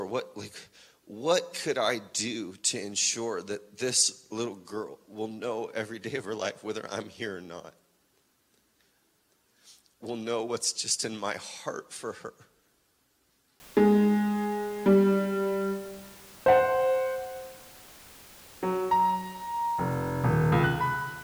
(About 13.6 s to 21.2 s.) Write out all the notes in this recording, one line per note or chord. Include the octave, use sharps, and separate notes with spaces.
G#3
G3
C5 F#5
F#3
A#5
F1
D#1
C#2
F#6
B5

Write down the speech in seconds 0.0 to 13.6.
What, like, what could I do to ensure that this little girl will know every day of her life, whether I'm here or not? Will know what's just in my heart for her.